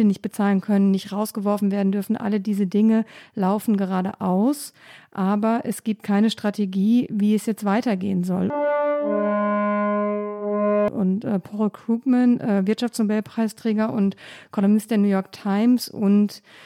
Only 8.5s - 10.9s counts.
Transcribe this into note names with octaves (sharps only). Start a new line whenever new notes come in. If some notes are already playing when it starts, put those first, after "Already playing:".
Already playing: D4
G#3
G#3